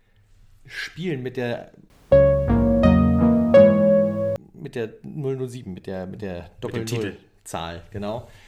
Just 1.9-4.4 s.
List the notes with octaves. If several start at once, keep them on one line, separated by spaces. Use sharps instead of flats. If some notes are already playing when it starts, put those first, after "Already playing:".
C#2 C#3 F#3 C#5
A#1 G#2 E3 A#3
E2 C#3 F#3 A#3 D#5
F#2 E3 A#3
G#2 E3 G#3 C#5